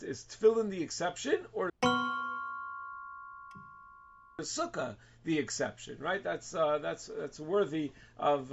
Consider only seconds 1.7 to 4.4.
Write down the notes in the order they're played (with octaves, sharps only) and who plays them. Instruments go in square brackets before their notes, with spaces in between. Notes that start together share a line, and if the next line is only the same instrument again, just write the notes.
[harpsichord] B3 [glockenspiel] C6 C#6 F6